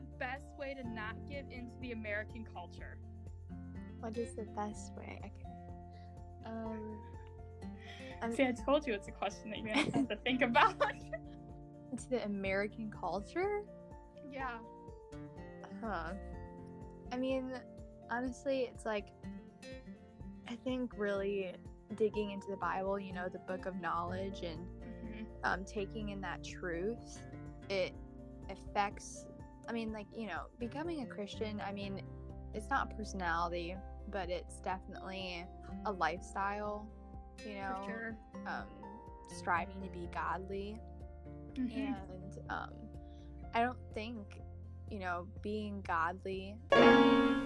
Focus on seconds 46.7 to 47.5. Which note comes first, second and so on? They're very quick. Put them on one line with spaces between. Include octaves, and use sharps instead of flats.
C#5 A#3 C4 C#4